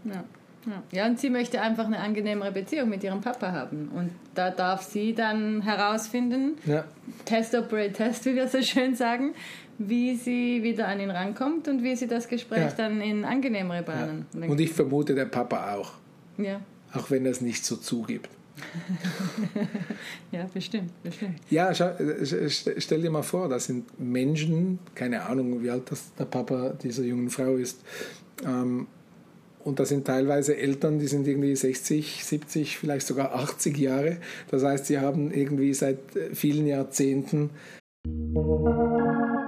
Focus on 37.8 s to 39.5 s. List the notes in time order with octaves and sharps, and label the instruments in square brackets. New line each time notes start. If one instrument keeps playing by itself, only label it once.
[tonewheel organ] D#2
D#3
A#3
C#4